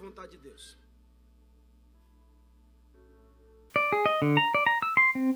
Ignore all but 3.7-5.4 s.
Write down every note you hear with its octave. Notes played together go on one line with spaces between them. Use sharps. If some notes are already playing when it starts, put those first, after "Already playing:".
D5
G#4
D#5
D3
A#5
D5
A#5
E6
C6
C4